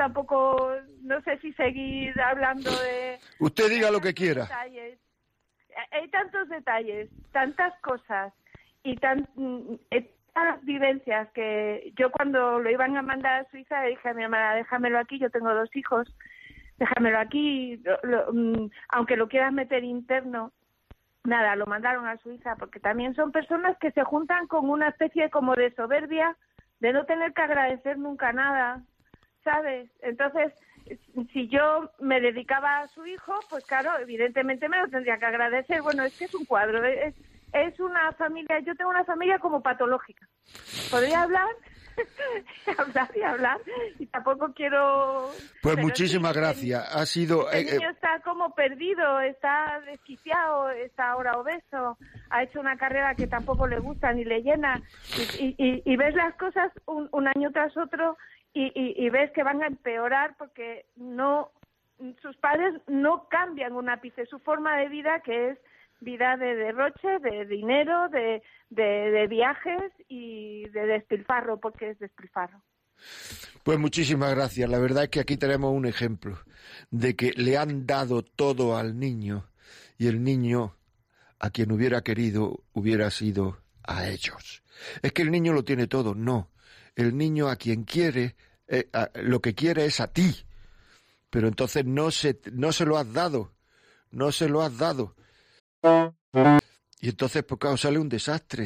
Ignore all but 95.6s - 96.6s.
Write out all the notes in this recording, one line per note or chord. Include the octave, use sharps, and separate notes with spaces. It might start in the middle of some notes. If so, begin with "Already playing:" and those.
E3
C3
D3